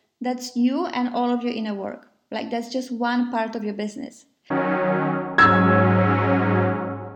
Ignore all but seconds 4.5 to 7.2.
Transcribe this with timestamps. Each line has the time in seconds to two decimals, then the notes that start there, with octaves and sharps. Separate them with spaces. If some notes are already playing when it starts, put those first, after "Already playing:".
Already playing: D#3 F#3 C#4
5.38 G#2 F#3 C#4 E6 G#6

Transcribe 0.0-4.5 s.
that's you and all of your inner work. Like that's just one part of your business.